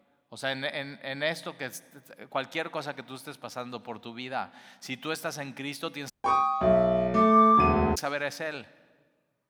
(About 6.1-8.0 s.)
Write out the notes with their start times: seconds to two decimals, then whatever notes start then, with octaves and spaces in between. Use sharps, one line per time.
6.24 G5 C#6 D#6
6.61 B1 E5
7.14 A3 D6
7.57 E1 D2 D#7